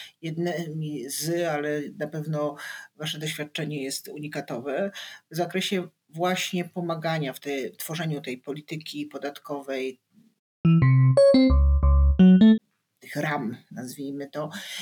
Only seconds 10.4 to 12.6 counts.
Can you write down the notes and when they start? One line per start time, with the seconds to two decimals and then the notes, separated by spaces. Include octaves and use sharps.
10.65 E3
10.82 C3
11.17 C#5
11.34 C4
11.50 C#2
11.83 C#2
12.19 F#3
12.41 A3